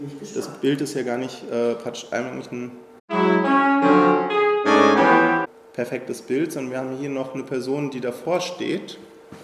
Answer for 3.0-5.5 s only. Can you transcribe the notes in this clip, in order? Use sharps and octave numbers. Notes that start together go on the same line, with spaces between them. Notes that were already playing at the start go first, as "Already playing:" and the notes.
F#3 G#3 E4
C#4
D3 F3 F#3 C4 C#4
G#4
G#2 A3 C#4 D4 D#5 G#5
E3 F3 B3 C#4 G4